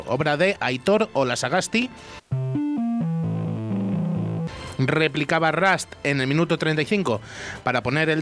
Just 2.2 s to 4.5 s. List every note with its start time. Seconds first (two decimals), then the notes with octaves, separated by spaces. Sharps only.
2.32 C3
2.55 D4
2.78 A#3
3.00 E3
3.24 A2
3.47 A2
3.70 G3
3.93 E3
4.16 A2